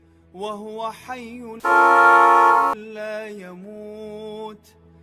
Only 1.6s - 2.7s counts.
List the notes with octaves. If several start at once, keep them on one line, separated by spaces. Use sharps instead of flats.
C#4 F4 A4 A#4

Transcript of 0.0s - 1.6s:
وهو حي